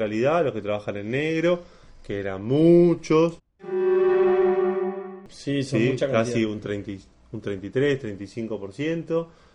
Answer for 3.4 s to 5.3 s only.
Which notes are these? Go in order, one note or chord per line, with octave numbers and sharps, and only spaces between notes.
G3 F#4